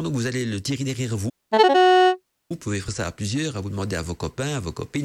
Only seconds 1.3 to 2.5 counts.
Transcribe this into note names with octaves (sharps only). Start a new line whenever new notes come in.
A3
A4
F#4
C#4
F#4